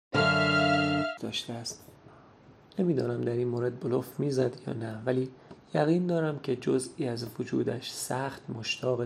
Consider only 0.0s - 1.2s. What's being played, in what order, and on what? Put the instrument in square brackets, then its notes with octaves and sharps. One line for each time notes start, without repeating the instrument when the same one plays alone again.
[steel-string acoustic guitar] F#2 D3 [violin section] E5 F5 F6